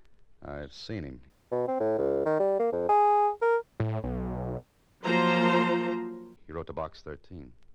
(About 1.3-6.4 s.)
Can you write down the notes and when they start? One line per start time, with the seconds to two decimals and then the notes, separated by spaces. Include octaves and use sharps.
1.51 B2
1.68 C4
1.80 A2
1.98 C#2
2.26 D#3
2.40 G3
2.60 A#3
2.72 F2
2.89 G#4
3.42 A#4
3.80 A2
4.03 B1
5.04 F3 F#3 A#3 F4 C5 A#5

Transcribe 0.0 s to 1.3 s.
I've seen him.